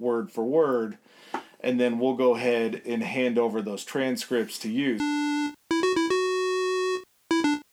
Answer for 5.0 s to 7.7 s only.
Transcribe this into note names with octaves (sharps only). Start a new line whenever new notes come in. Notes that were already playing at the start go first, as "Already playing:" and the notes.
Already playing: D4
E4
F#4
E4
F#4
E4
D4